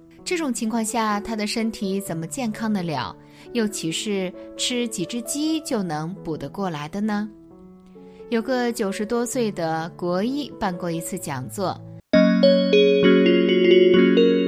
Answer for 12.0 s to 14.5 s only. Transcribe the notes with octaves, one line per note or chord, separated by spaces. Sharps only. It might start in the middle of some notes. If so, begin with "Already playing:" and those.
F#3 A#3 C#4 D#5
C#5
G#4
F#3 A#3 C#4 F#4
F4
F#4
F4
F#4
F#3 A#3 C#4 F#4
A#4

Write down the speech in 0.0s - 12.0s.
这种情况下，他的身体怎么健康得了？又岂是吃几只鸡就能补得过来的呢？有个九十多岁的国医办过一次讲座，